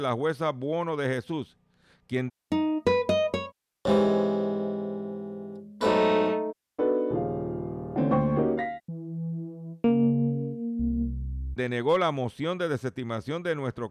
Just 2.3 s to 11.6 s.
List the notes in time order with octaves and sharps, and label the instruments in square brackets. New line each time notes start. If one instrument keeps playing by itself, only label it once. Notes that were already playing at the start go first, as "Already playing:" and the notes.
[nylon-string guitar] D#4
B4
D#5
C#5
[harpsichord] G#2 C3 E3 [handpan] G#3 C#5
[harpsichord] B1 G#2 B4 [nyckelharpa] A3 D#4
[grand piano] B3 D4 D#4 F#4 A4 B4
D#1 C#3 F3 F5
D3 E3 A3 C4 C#4
D2 A#2 D3 C5 G5 C#6
A#3 C#4 D#4 F#4 G4
F5 A#6 B6
[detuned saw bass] E3
[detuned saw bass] C#3 [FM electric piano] A#3
[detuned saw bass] C2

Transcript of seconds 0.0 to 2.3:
la jueza Buono de Jesús, quien